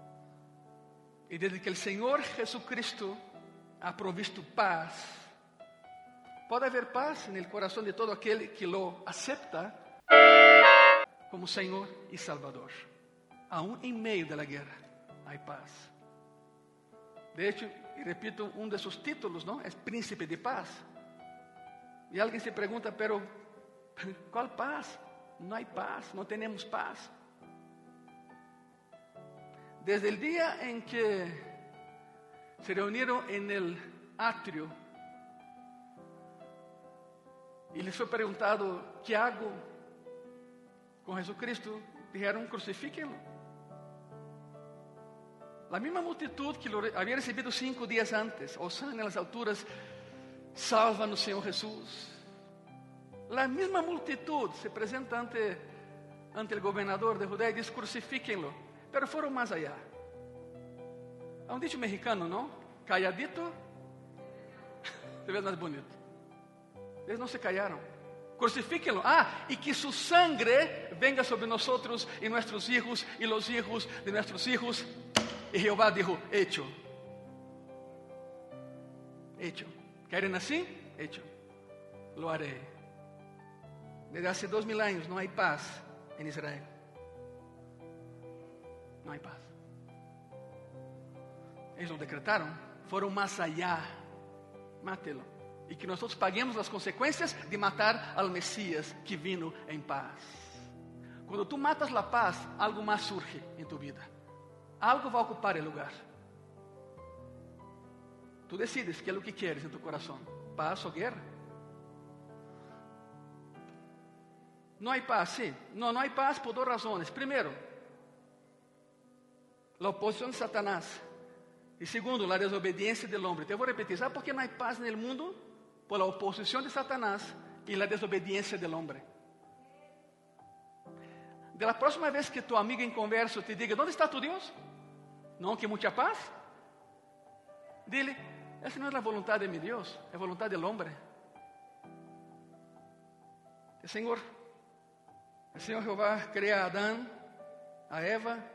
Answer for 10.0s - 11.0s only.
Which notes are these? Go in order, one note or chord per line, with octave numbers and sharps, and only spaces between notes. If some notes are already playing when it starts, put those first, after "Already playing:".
A3 D4 E4 F5
C5 C#5 D#5 F5 A#5